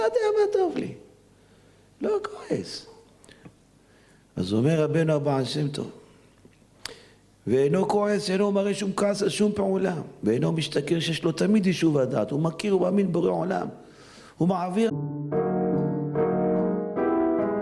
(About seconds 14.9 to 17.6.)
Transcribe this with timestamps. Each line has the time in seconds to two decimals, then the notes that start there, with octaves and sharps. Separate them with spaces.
14.91 D3
15.31 F#3 A#3 D#4
15.73 D3
16.14 F#3 A#3 D#4
16.55 G#3
16.96 B3 E4 G4
17.38 G#3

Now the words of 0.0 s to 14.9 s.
יודע מה טוב לי. לא כועס. אז אומר רבנו הבעל שם טוב, ואינו כועס, אינו מראה שום כעס על שום פעולה, ואינו משתכר שיש לו תמיד יישוב הדעת, הוא מכיר ומאמין בורא עולם. הוא מעביר